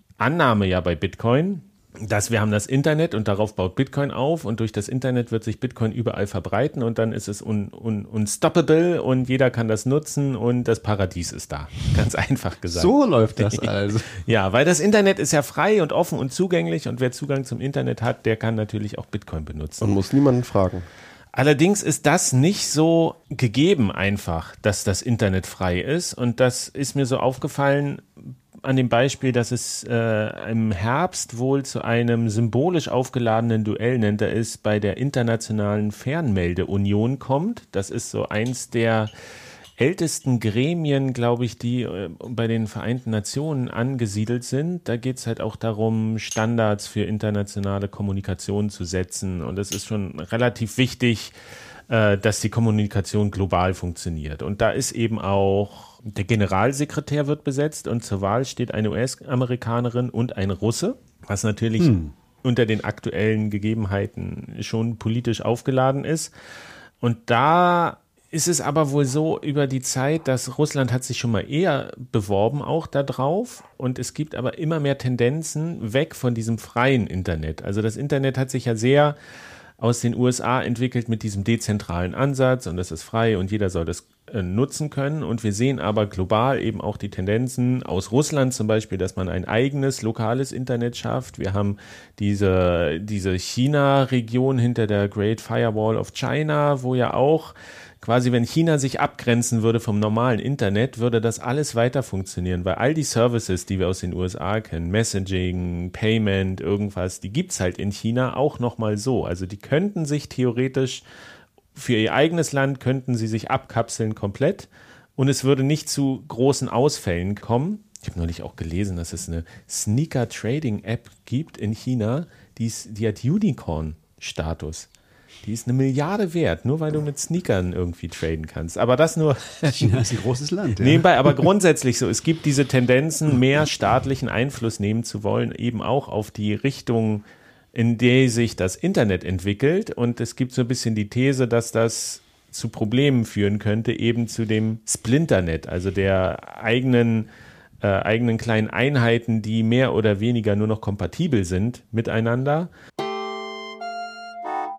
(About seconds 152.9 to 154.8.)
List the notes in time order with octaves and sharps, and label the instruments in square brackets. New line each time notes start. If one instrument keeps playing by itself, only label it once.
[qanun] A3 G4 [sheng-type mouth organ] C6
[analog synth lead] F5 [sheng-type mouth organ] F6
[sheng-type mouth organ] D#4 F#4 A4 [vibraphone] G5 B5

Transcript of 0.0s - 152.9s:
Annahme ja bei Bitcoin, dass wir haben das Internet und darauf baut Bitcoin auf und durch das Internet wird sich Bitcoin überall verbreiten und dann ist es un, un, unstoppable und jeder kann das nutzen und das Paradies ist da. Ganz einfach gesagt. So läuft das also. Ja, weil das Internet ist ja frei und offen und zugänglich und wer Zugang zum Internet hat, der kann natürlich auch Bitcoin benutzen. Man muss niemanden fragen. Allerdings ist das nicht so gegeben einfach, dass das Internet frei ist. Und das ist mir so aufgefallen, an dem Beispiel, dass es äh, im Herbst wohl zu einem symbolisch aufgeladenen Duell, nennt er es, bei der Internationalen Fernmeldeunion kommt. Das ist so eins der ältesten Gremien, glaube ich, die äh, bei den Vereinten Nationen angesiedelt sind. Da geht es halt auch darum, Standards für internationale Kommunikation zu setzen. Und es ist schon relativ wichtig, äh, dass die Kommunikation global funktioniert. Und da ist eben auch der Generalsekretär wird besetzt und zur Wahl steht eine US-Amerikanerin und ein Russe, was natürlich hm. unter den aktuellen Gegebenheiten schon politisch aufgeladen ist. Und da ist es aber wohl so über die Zeit, dass Russland hat sich schon mal eher beworben auch darauf und es gibt aber immer mehr Tendenzen weg von diesem freien Internet. Also das Internet hat sich ja sehr aus den USA entwickelt mit diesem dezentralen Ansatz und das ist frei und jeder soll das äh, nutzen können. Und wir sehen aber global eben auch die Tendenzen aus Russland zum Beispiel, dass man ein eigenes lokales Internet schafft. Wir haben diese, diese China-Region hinter der Great Firewall of China, wo ja auch quasi, wenn China sich abgrenzen würde vom normalen Internet, würde das alles weiter funktionieren, weil all die Services, die wir aus den USA kennen, Messaging, Payment, irgendwas, die gibt's halt in China auch nochmal so. Also die könnten sich theoretisch für ihr eigenes Land, könnten sie sich abkapseln komplett und es würde nicht zu großen Ausfällen kommen. Ich habe neulich auch gelesen, dass es eine Sneaker Trading App gibt in China, die, ist, die hat Unicorn-Status. Die ist eine Milliarde wert, nur weil du mit Sneakern irgendwie traden kannst. Aber das nur. China ist ein großes Land. Ja. Nebenbei, aber grundsätzlich so. Es gibt diese Tendenzen, mehr staatlichen Einfluss nehmen zu wollen, eben auch auf die Richtung, in der sich das Internet entwickelt. Und es gibt so ein bisschen die These, dass das zu Problemen führen könnte, eben zu dem Splinternet, also der eigenen äh, eigenen kleinen Einheiten, die mehr oder weniger nur noch kompatibel sind miteinander